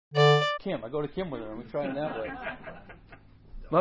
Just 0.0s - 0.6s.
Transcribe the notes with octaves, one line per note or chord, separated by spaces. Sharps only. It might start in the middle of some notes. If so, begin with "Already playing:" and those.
D3 D5